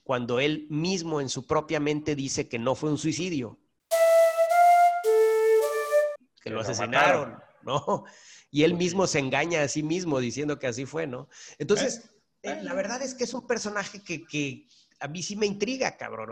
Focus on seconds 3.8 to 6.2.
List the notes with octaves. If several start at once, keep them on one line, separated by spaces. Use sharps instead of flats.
E5
F5
A4
D5